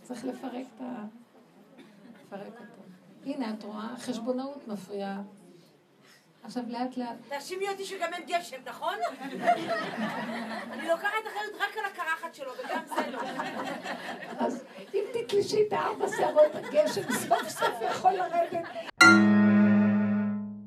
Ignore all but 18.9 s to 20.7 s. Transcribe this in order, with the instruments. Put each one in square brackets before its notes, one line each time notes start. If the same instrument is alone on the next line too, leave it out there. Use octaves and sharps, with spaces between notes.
[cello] A2 G#3 [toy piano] E4 F#5 C#6 [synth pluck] F6 B6 C7